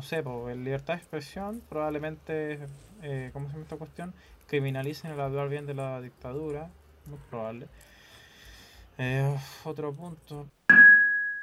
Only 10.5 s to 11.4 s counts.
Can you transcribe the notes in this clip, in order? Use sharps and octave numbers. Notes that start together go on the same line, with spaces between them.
G#6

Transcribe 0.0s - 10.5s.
sé, pues en libertad de expresión, probablemente. Eh, ¿Cómo se llama esta cuestión? Criminalicen el hablar bien de la dictadura. Muy probable. Eh, otro punto.